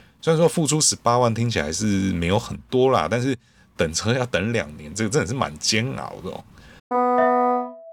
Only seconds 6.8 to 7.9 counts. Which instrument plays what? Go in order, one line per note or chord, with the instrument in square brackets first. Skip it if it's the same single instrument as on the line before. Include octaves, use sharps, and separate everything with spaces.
[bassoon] B3
[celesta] E5